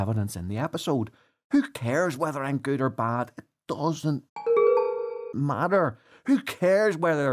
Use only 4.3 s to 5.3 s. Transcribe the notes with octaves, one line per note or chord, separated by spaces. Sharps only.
G#5
A#4
G#4
B4
A5